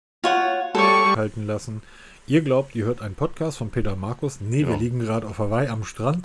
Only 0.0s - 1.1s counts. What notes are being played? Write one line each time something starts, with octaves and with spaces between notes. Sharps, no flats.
F4 C#5 F#5
G3 A4 C#5 C#6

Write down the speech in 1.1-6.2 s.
halten lassen. Ihr glaubt, ihr hört einen Podcast von Peter Markus. Nee, wir Genau. liegen gerade auf Hawaii am Strand.